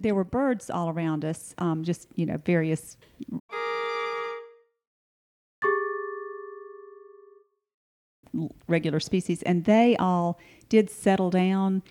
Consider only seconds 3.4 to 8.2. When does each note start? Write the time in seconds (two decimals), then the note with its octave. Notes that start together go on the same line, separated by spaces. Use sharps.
3.53 G#4 A#4 D6
5.62 G4 G#4 C#6 D6 A6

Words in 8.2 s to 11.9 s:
regular species, and they all did settle down